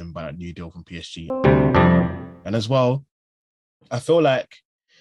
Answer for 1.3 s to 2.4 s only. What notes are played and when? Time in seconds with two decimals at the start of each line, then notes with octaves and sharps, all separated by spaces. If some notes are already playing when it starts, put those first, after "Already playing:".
Already playing: C4
1.44 D2 C3 G3
1.75 F2 C3 G3 D4